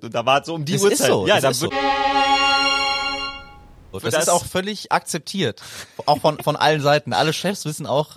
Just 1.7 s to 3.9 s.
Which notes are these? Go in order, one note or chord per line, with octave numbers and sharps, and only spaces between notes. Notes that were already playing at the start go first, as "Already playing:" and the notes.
Already playing: C#4 G#4
C#6 F6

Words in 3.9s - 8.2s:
wird, Das da ist auch völlig akzeptiert. Auch von, von allen Seiten. Alle Chefs wissen auch.